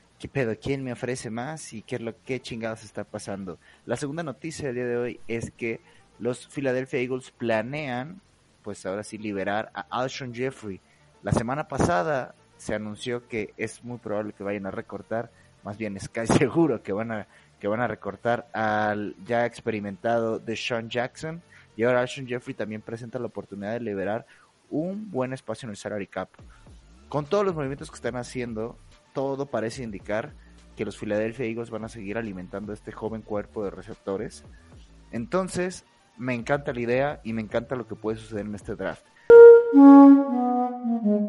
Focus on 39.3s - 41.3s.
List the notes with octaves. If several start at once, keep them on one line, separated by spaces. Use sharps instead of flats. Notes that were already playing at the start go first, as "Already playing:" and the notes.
Already playing: A#4
C#4
B3
A#3
G#3